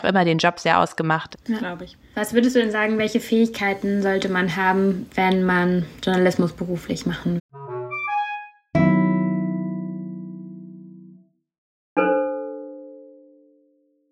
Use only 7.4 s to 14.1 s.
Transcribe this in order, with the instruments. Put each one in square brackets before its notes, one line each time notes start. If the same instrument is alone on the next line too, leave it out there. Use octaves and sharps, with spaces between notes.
[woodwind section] C#3
B2
D6
G#5
[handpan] D#3 F#3 B3 [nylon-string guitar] E4
[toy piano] D4 A4 B4 C5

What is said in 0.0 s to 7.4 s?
immer den Job sehr ausgemacht. Ja. Glaube ich. Was würdest du denn sagen, welche Fähigkeiten sollte man haben, wenn man Journalismus beruflich machen